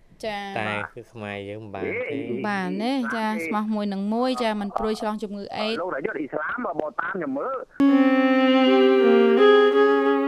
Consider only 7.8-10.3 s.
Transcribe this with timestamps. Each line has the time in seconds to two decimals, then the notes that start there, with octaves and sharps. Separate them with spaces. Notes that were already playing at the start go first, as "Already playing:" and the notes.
Already playing: C#4
7.90 C4
8.64 G4
9.00 A#3
9.37 C4 G#4
9.74 C#4 G#4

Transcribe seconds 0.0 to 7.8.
ចាតែគឺខ្មែរយើងមិនបានទេបានទេចាស្មោះមួយនឹងមួយចាมันព្រួយឆ្លងជំងឺអេដលោករាជអ៊ីស្លាមបើតាមខ្ញុំមើល